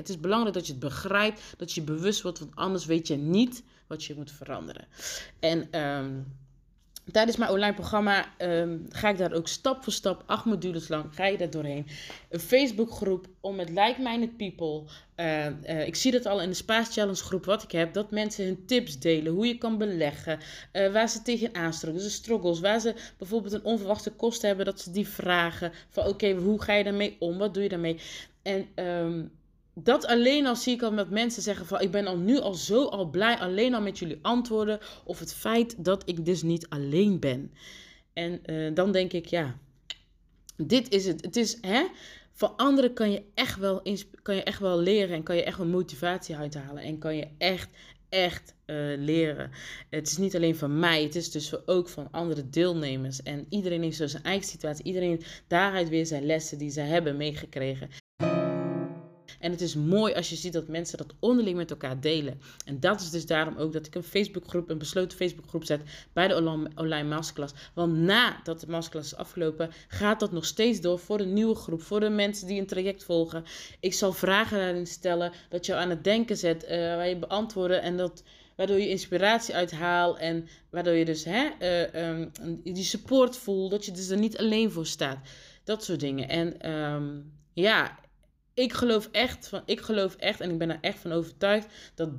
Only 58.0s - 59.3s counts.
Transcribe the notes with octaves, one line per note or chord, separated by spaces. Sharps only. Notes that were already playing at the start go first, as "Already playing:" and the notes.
C#3 E3 F3 E4 D#5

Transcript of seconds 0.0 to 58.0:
Het is belangrijk dat je het begrijpt, dat je bewust wordt, want anders weet je niet wat je moet veranderen. En um, tijdens mijn online programma um, ga ik daar ook stap voor stap, acht modules lang, ga je daar doorheen. Een Facebookgroep om met like-minded people. Uh, uh, ik zie dat al in de Space Challenge groep wat ik heb. Dat mensen hun tips delen. Hoe je kan beleggen. Uh, waar ze tegenaan struggelen. Dus struggles. Waar ze bijvoorbeeld een onverwachte kosten hebben. Dat ze die vragen. Van oké, hoe ga je daarmee om? Wat doe je daarmee? En um, dat alleen al zie ik al met mensen zeggen van ik ben al nu al zo al blij alleen al met jullie antwoorden of het feit dat ik dus niet alleen ben. En uh, dan denk ik ja, dit is het. Het is hè, voor anderen kan je echt wel kan je echt wel leren en kan je echt wel motivatie uithalen en kan je echt echt uh, leren. Het is niet alleen van mij, het is dus ook van andere deelnemers. En iedereen heeft zo zijn eigen situatie. Iedereen daaruit weer zijn lessen die ze hebben meegekregen.